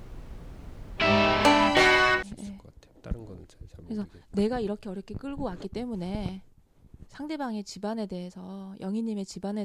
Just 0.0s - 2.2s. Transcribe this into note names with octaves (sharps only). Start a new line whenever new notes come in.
G#2 G3 G#3 D#4 E5
D4 G5 B5
B2 F#4